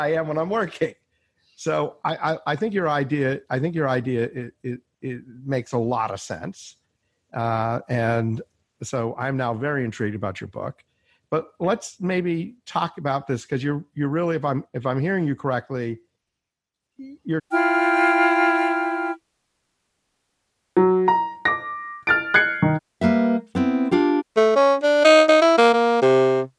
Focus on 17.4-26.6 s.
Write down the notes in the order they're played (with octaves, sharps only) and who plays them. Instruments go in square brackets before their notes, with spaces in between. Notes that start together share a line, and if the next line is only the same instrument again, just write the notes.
[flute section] E4 F4 G5 F6
[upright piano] F#3
A#5
D6 A#6
F6 A6 D7
F#6 G#6 C7 C#7
D#3
[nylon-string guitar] G3 A#3 B4 E5
B3 C4 E4
D4 F4 G4
[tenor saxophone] A3
C#4
D4
D#4
D#4
E4
A#3
A#3
C3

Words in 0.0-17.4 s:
I am when I'm working. So I, I, I think your idea, I think your idea is, it makes a lot of sense. Uh, and so I'm now very intrigued about your book. But let's maybe talk about this because you're you're really if I'm if I'm hearing you correctly, you're